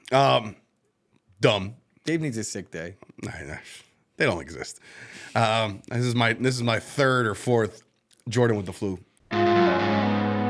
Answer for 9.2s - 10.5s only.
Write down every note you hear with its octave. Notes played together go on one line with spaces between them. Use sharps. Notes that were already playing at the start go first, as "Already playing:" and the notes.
G#2 F4
G#2
F#2
C#4
G#2
B3